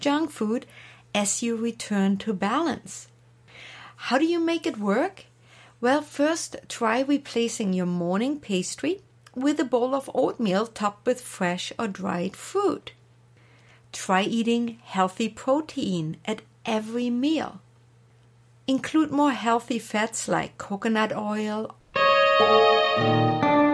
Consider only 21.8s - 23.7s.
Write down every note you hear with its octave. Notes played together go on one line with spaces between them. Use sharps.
C#5 D#5
A4 F5 G#5
A#2 D#3
D4 D5